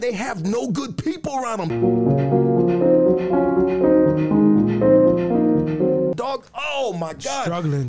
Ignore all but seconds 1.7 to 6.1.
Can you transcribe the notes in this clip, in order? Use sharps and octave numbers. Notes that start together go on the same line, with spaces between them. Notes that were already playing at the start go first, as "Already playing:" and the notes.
Already playing: A#2
F#3 A#3
C#3
F#3 A#3 F4
F3
C4 D#4
F#3
C#4 F4
F#3
C4 D#4
D#3
G#3 D#4
A#2
F3 C4 D#4
F3
A#3 D#4
D#3
F#3 C4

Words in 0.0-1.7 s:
they have no good people around them,